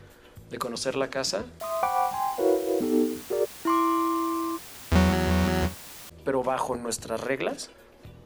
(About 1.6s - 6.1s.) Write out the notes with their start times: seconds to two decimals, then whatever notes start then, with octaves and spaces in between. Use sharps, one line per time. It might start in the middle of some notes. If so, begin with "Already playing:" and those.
1.61 E5 C6 D#6
1.83 C5 F#5 G5 B5 C#6 D6
2.12 G5 G#5 C6
2.38 E4 F#4 A#4 B4 C#5 F5
2.81 B3 D#4 G4 A4
3.30 F#4 G#4 A#4 D5
3.65 E4 C6 D6
4.92 E2 F#3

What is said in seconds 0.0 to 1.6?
de conocer la casa,